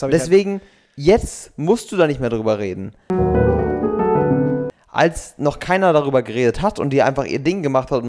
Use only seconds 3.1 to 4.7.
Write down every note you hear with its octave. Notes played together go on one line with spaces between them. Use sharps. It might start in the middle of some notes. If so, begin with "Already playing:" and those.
Already playing: F#3
D#2
A2 B4
A3 G4
F#4
D4
A3 G#4
F#3 A4
D3 B4
C3